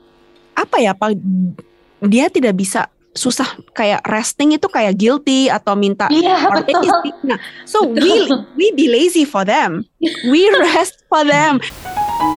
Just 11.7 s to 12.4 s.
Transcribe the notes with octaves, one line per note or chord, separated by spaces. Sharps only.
F#5
G#5
A#5
D#3 G#5 B5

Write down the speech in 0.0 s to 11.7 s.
apa ya apa dia tidak bisa susah kayak resting itu kayak guilty atau minta Iya betul. lazy. Nah, so we we be lazy for them. We rest for them.